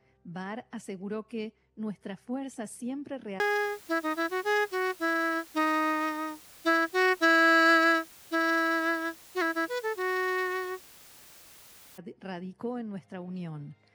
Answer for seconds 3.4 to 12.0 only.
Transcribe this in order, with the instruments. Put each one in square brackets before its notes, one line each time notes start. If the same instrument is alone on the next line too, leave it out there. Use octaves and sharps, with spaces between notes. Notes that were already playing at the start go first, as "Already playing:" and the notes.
Already playing: [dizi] G#4
E4
D#4
E4
F#4
G#4
F#4
E4
D#4
E4
F#4
E4
E4
F#4
E4
E4
B4
A4
F#4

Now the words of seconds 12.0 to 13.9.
radicó en nuestra unión.